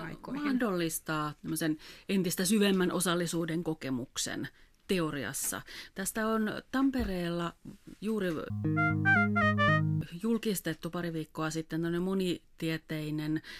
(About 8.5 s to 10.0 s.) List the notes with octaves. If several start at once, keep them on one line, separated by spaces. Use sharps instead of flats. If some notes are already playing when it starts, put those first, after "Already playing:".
Already playing: G#2
D#3
F5
G#2
G5
G#3 F5
F5
G#2 D#5
D5
D#3 D#5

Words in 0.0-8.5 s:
se aikoihin. mahdollistaa entistä syvemmän osallisuuden kokemuksen teoriassa. Tästä on Tampereella juuri